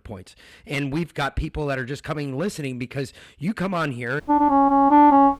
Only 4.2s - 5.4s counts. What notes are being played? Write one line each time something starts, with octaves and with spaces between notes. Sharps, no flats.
D4
D4
C#4
C#4
D4
C#4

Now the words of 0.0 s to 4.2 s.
points. And we've got people that are just coming listening because you come on here